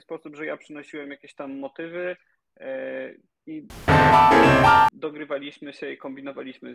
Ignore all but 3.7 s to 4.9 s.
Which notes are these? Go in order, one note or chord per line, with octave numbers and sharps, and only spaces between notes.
E1 D3 D#3 C4 A5
E5 F#5 A5 B5 D6 E6
A#3 C4 C#4 E4 G#4 A4
C#2 C3 C4 C#5 E7
G5 A5 A#5 D6 F6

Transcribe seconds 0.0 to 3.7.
sposób, że ja przynosiłem jakieś tam motywy, i